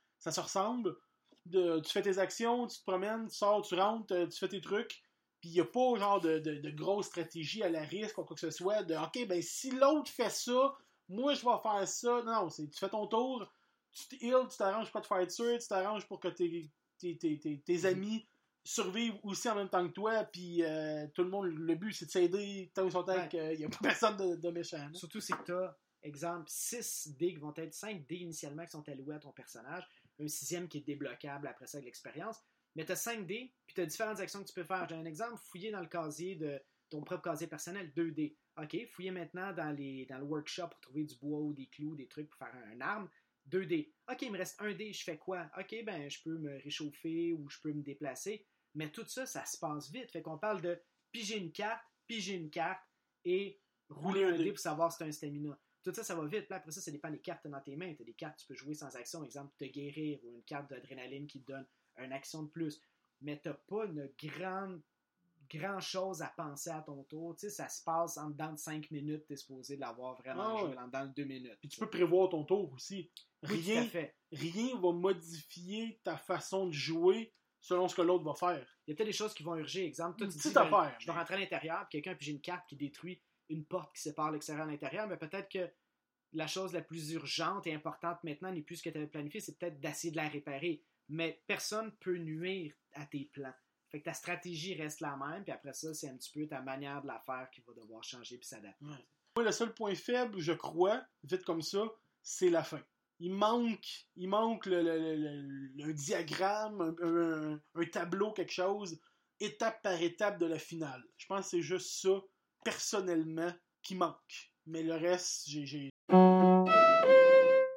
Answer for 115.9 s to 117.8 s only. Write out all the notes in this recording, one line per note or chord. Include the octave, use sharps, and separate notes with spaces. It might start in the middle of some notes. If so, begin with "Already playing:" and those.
F#3
E5
C5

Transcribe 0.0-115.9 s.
ça se ressemble. De, tu fais tes actions, tu te promènes, tu sors, tu rentres, euh, tu fais tes trucs. Puis il n'y a pas genre de, de, de grosse stratégie à la risque ou quoi que ce soit. De OK, ben si l'autre fait ça, moi je vais faire ça. Non, c'est tu fais ton tour, tu te heal, tu t'arranges pas de faire dessus, tu t'arranges pour que tes, tes, tes, tes, tes amis survivent aussi en même temps que toi. Puis euh, tout le monde, le but c'est de s'aider tant son temps Ouais. qu'il n'y a pas personne de, de méchant. là. Surtout si tu as, exemple, 6 dés qui vont être 5 dés initialement qui sont alloués à ton personnage, un sixième qui est débloquable après ça avec l'expérience. Mais tu as 5 dés, puis tu as différentes actions que tu peux faire. J'ai un exemple, fouiller dans le casier de ton propre casier personnel, 2 dés. OK, fouiller maintenant dans, les, dans le workshop pour trouver du bois ou des clous, des trucs pour faire un, arme. 2 dés. OK, il me reste un dé, je fais quoi? OK, ben je peux me réchauffer ou je peux me déplacer. Mais tout ça, ça se passe vite. Fait qu'on parle de piger une carte, piger une carte et Rouler un dé. dé pour savoir si tu as un stamina. Tout ça, ça va vite. Puis après ça, ça dépend des cartes dans tes mains. Tu as des cartes que tu peux jouer sans action. Exemple, te guérir ou une carte d'adrénaline qui te donne une action de plus. Mais tu pas une grande, grand chose à penser à ton tour. Tu sais, ça se passe en dedans de 5 minutes. Tu es supposé de l'avoir vraiment Ah joué en dedans de 2 minutes. Puis tu peux prévoir ton tour aussi. Oui, Rien, fait. rien va modifier ta façon de jouer selon ce que l'autre va faire. Il y a peut-être des choses qui vont urger. Exemple, toi, tu dis, ben, affaire, je mais- rentrer à l'intérieur, puis quelqu'un, puis j'ai une carte qui détruit une porte qui sépare l'extérieur de l'intérieur, mais peut-être que la chose la plus urgente et importante maintenant n'est plus ce que tu avais planifié, c'est peut-être d'essayer de la réparer. Mais personne peut nuire à tes plans. Fait que ta stratégie reste la même, puis après ça, c'est un petit peu ta manière de la faire qui va devoir changer puis s'adapter. Moi, le seul point faible, je crois, vite comme ça, c'est la fin. Il manque, il manque le, le- le- le- diagramme, un- un tableau, quelque chose, étape par étape de la finale. Je pense que c'est juste ça, personnellement, qui manque. Mais le reste, j'ai.